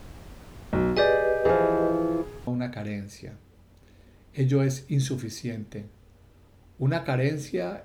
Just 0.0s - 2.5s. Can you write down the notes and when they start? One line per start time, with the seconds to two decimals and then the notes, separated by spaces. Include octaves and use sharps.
0.73 B1
0.97 G4 G#4 B4 D5 D#5
1.45 E3 F3 G#4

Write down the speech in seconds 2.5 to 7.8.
una carencia. Ello es insuficiente. Una carencia